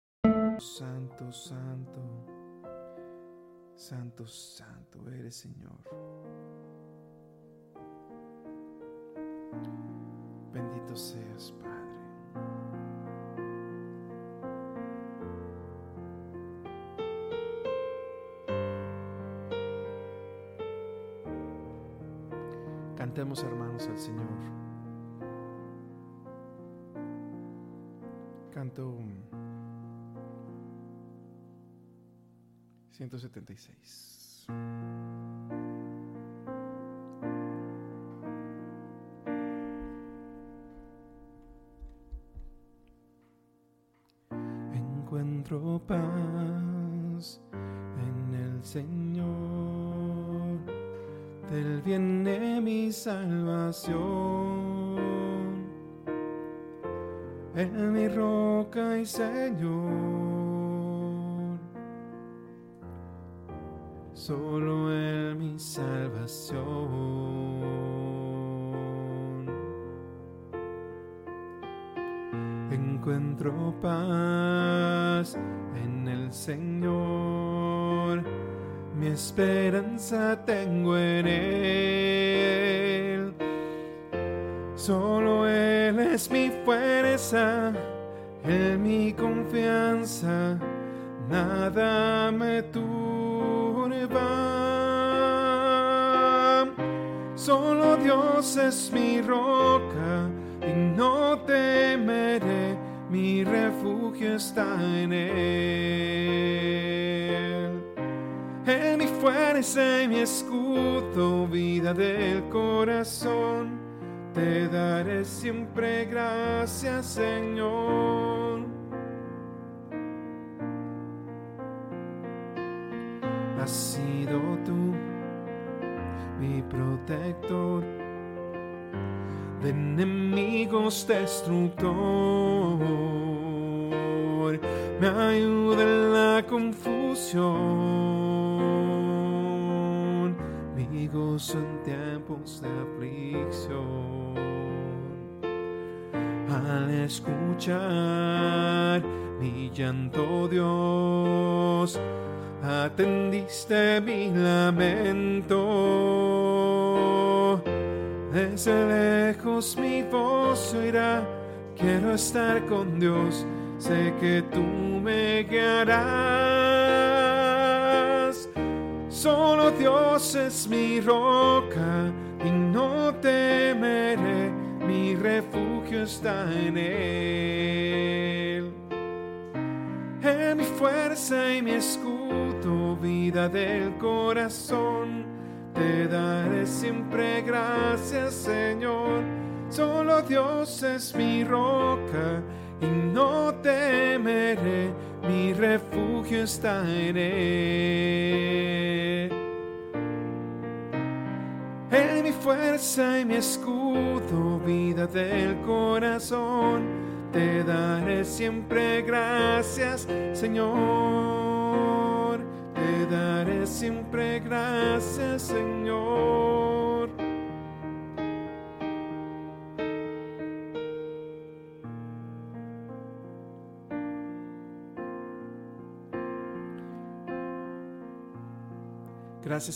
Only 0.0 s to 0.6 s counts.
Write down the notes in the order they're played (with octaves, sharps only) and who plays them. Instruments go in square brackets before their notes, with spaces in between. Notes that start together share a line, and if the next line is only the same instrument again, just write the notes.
[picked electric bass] A3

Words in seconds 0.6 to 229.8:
santo, santo santo, santo eres Señor. Bendito seas, Padre. Cantemos hermanos al Señor. Canto 176. Encuentro paz en el Señor, del viene mi salvación, en mi roca y Señor, solo en mi salvación. encuentro paz en el Señor. Mi esperanza tengo en Él. Solo Él es mi fuerza, en mi confianza. Nada me turba. Solo Dios es mi roca y no temeré, mi refugio está en Él. En mi fuerza y mi escudo, vida del corazón, te daré siempre gracias, Señor. Has sido tú mi protector de enemigos destructor. Me ayuda en la confusión, mi gozo en tiempos de aflicción. Al escuchar mi llanto, Dios, atendiste mi lamento desde lejos mi voz oirá, quiero estar con Dios, sé que tú me guiarás. Solo Dios es mi roca y no temeré, mi refugio está en Él. Mi fuerza y mi escudo, vida del corazón te daré siempre gracias, Señor. Solo Dios es mi roca y no temeré. Mi refugio está. En mi fuerza y mi escudo, vida del corazón, te daré siempre gracias, Señor te daré siempre gracias, Señor. Gracias